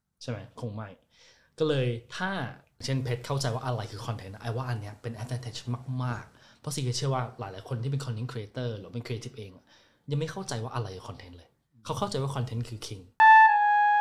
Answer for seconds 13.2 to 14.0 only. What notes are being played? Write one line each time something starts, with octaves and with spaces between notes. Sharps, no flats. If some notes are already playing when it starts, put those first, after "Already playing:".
Already playing: A5
G#5